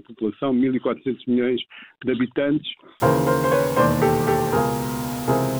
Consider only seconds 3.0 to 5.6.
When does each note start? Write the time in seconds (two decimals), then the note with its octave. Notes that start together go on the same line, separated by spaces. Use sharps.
3.02 D#2 C#3 E3 A#4 C5
3.26 A#4 C5
3.44 C5
3.51 B4 C#5
3.76 E1 D#2 D#3 C5 D5
4.02 G4 A4
4.27 G4 A4
4.52 C#2 B2 G#4 A#4
5.27 C#2 C3 E3 G#4 A#4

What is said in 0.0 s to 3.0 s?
população, 1.400 milhões de habitantes,